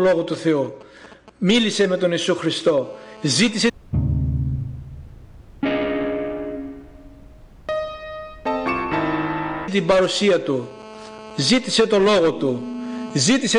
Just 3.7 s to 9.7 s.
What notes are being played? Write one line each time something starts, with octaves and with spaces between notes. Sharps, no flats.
D2 G#2 C3
C#4 D4 F4 G#4 D#5
D#5
C4 A4 D#5 A5
C2 F4 C#6 D6 C#7 E7
G#1 D#3 D#4 E4 A5